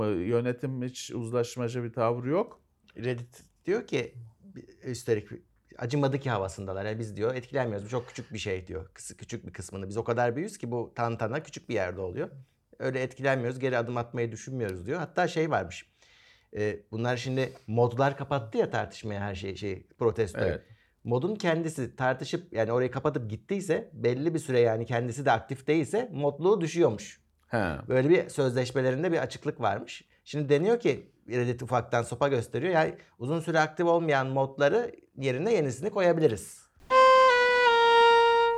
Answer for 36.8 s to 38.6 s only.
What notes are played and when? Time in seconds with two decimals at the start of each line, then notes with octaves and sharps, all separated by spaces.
36.92 C5
37.29 B4
37.67 A#4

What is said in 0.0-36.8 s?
Yönetim hiç uzlaşmacı bir tavrı yok. Reddit diyor ki üstelik acımadı ki havasındalar. Yani biz diyor etkilenmiyoruz. Bu çok küçük bir şey diyor. Kısı, küçük bir kısmını. Biz o kadar büyüyüz ki bu tantana küçük bir yerde oluyor. Öyle etkilenmiyoruz. Geri adım atmayı düşünmüyoruz diyor. Hatta şey varmış. E, bunlar şimdi modlar kapattı ya tartışmaya her şey şey protestoyu. Evet. Modun kendisi tartışıp yani orayı kapatıp gittiyse belli bir süre yani kendisi de aktif değilse modluğu düşüyormuş. He. Böyle bir sözleşmelerinde bir açıklık varmış. Şimdi deniyor ki Reddit ufaktan sopa gösteriyor. Yani uzun süre aktif olmayan modları yerine yenisini koyabiliriz.